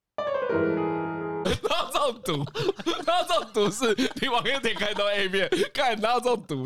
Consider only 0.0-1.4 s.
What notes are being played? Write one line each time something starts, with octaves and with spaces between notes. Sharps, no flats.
D5
C#5
C5
B4
G#2 E3 G3 A#4
A4
G#4
G#4
G#4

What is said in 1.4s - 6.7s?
他中毒，不要中毒是你网页点开都 A 面，看他中毒？